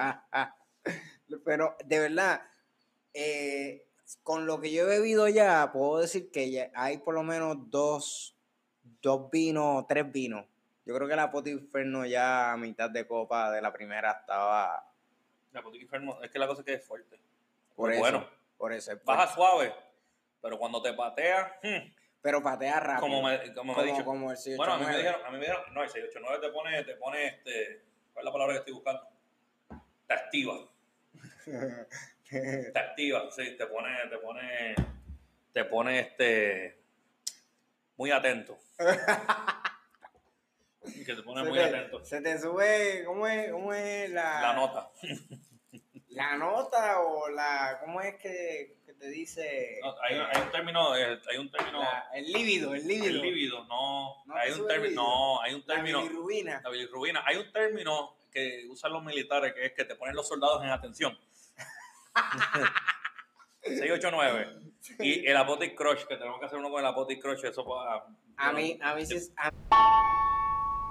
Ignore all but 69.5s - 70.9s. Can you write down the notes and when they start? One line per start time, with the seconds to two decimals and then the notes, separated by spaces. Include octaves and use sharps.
69.72 A5 C#6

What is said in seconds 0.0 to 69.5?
Ah, ah, ah. Pero de verdad, eh, con lo que yo he bebido ya, puedo decir que ya hay por lo menos dos, dos vinos, tres vinos. Yo creo que la Poti Inferno ya a mitad de copa de la primera estaba. La Botica Inferno, es que la cosa es que es fuerte. Por Es eso. bueno. Por eso. es Baja suave, pero cuando te patea, hmm, Pero patea rápido. como me, como me he dicho. como el bueno, a mí me 689. dijeron, a mí me dijeron, no, el 689 te pone, te pone este, ¿cuál es la palabra que estoy buscando? Te activa. Te activa, sí, te pone, te pone, te pone este, muy atento. que te pone se, muy te, atento. se te sube, ¿cómo es, cómo es la, La nota. La nota o la, ¿cómo es que, que te dice? No, hay, hay un término, eh, hay un término, La- el líbido, el líbido. el líbido, no, ¿No hay un término, no, hay un La término, bilirrubina. la bilirrubina, hay un término que usan los militares que es que te ponen los soldados en atención. 689 y el Apotic Crush, que tenemos que hacer uno con el Apotic Crush, eso para... A mí, a mí, a